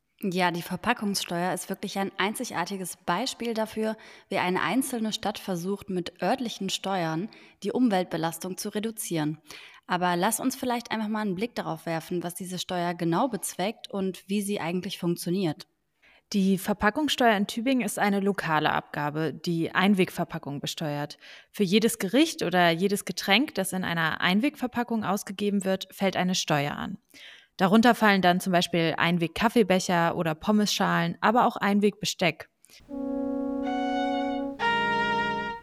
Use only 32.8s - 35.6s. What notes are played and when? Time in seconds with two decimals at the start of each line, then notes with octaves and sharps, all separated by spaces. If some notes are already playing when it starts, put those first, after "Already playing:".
32.91 B3 C#4
33.64 F#5
34.60 F#2 D3 G#3 A#4